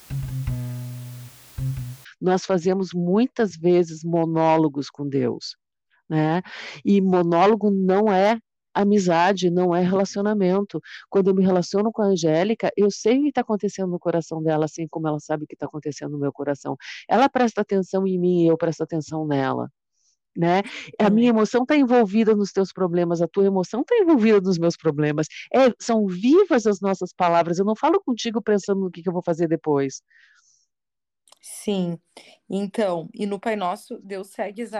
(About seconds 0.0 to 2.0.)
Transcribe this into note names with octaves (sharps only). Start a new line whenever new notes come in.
C#3
B2
C3
B2
C3
B2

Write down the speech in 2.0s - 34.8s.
nós fazemos muitas vezes monólogos com Deus, né? E monólogo não é amizade, não é relacionamento. Quando eu me relaciono com a Angélica, eu sei o que está acontecendo no coração dela, assim como ela sabe o que está acontecendo no meu coração. Ela presta atenção em mim e eu presto atenção nela né? A minha emoção está envolvida nos teus problemas, a tua emoção está envolvida nos meus problemas. É, são vivas as nossas palavras. Eu não falo contigo pensando no que, que eu vou fazer depois. Sim. Então, e no Pai Nosso, Deus segue,